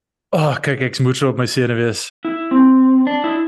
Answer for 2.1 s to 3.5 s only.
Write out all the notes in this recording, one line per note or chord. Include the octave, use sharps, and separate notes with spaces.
E4
C4
D4
E4